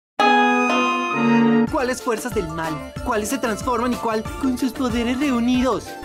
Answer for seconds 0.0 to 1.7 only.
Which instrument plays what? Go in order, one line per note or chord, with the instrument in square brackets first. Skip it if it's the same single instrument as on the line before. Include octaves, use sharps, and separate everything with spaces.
[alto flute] B3 [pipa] G#4 [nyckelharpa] D#6
[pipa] F4
[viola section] D3 A#3 A#5 [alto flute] C#4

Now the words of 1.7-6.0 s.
¿Cuáles fuerzas del mal? ¿Cuáles se transforman y cuál con sus poderes reunidos?